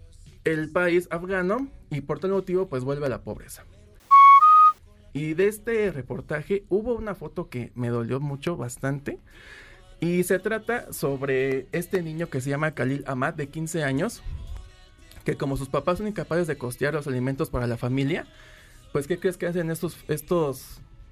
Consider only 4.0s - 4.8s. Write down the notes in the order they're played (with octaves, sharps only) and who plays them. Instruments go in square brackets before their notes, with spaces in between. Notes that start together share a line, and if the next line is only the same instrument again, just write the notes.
[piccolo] C#6
D#6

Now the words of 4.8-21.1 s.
Y de este reportaje hubo una foto que me dolió mucho, bastante. Y se trata sobre este niño que se llama Khalil Ahmad, de 15 años, que como sus papás son incapaces de costear los alimentos para la familia, pues ¿qué crees que hacen estos, estos,